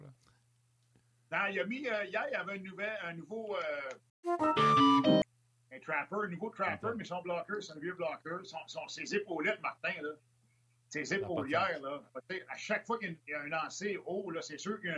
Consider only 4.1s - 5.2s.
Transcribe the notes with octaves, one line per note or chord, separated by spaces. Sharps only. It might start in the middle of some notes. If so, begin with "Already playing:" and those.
F4
D#4 A#5 E6
D2 A4 D6
C3 C#4 B5
D#3 G3 C4 D#4 D#5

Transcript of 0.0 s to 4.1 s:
Là. Non, il a mis, euh, hier, il y avait un, nouvel, un nouveau euh,